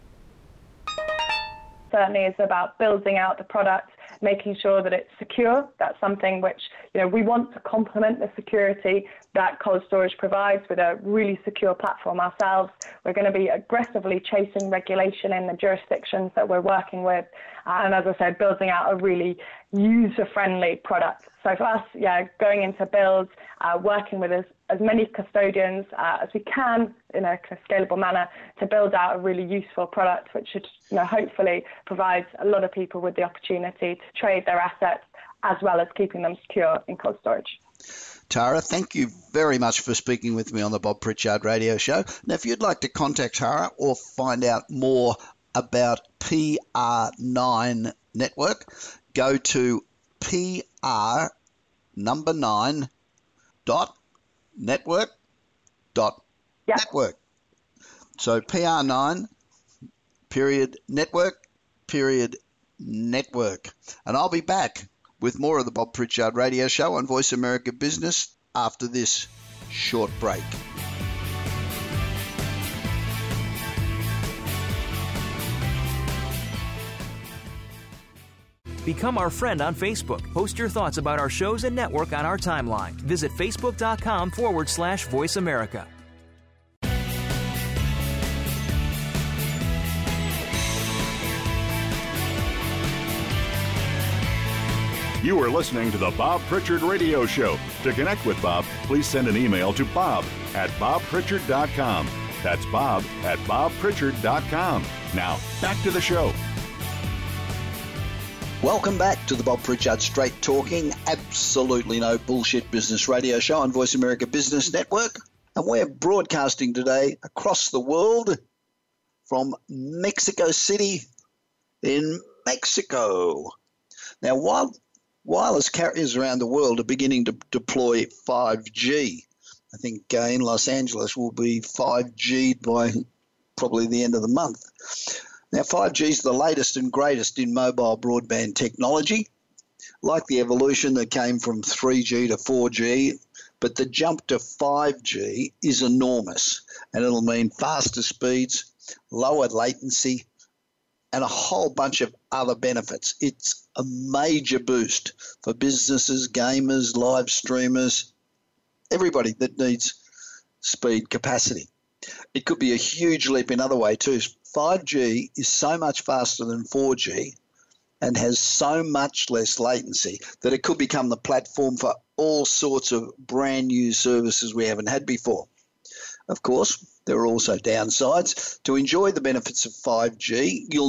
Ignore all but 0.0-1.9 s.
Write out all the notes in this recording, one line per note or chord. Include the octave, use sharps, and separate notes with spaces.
D#6
D#5
D#5
A#5
A5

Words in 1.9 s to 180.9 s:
certainly is about building out the product, making sure that it's secure. That's something which you know we want to complement the security that cold storage provides with a really secure platform ourselves. We're going to be aggressively chasing regulation in the jurisdictions that we're working with, and as I said, building out a really user-friendly product. So for us, yeah, going into builds, uh, working with as, as many custodians uh, as we can in a scalable manner to build out a really useful product, which should, you know, hopefully provide a lot of people with the opportunity to trade their assets as well as keeping them secure in cold storage. Tara, thank you very much for speaking with me on the Bob Pritchard Radio Show. Now, if you'd like to contact Tara or find out more about PR9 Network, go to PR number 9 dot network dot yep. network. So PR9 period network period network. And I'll be back with more of the Bob Pritchard radio show on Voice America Business after this short break. Become our friend on Facebook. Post your thoughts about our shows and network on our timeline. Visit facebook.com forward slash voice America. You are listening to the Bob Pritchard Radio Show. To connect with Bob, please send an email to bob at bobpritchard.com. That's bob at bobpritchard.com. Now, back to the show. Welcome back to the Bob Pritchard Straight Talking, absolutely no bullshit business radio show on Voice America Business Network. And we're broadcasting today across the world from Mexico City in Mexico. Now, while wireless carriers around the world are beginning to deploy 5G. I think uh, in Los Angeles will be 5G by probably the end of the month. Now, 5G is the latest and greatest in mobile broadband technology, like the evolution that came from 3G to 4G. But the jump to 5G is enormous, and it'll mean faster speeds, lower latency, and a whole bunch of other benefits. It's a major boost for businesses, gamers, live streamers, everybody that needs speed capacity. It could be a huge leap in other way too. 5G is so much faster than 4G and has so much less latency that it could become the platform for all sorts of brand new services we haven't had before. Of course, there are also downsides. To enjoy the benefits of 5G, you'll